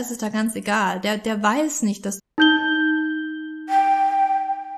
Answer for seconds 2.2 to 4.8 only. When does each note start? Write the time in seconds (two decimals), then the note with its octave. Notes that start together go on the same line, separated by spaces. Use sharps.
2.38 D#4 G6 G7
3.69 G5